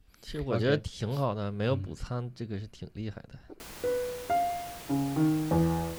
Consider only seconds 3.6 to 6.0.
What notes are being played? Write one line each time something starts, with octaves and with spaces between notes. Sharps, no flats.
B4
F5
C#3
D#3
E2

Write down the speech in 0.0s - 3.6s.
其实我觉得挺好的，没有嗯补仓，这个是挺厉害的。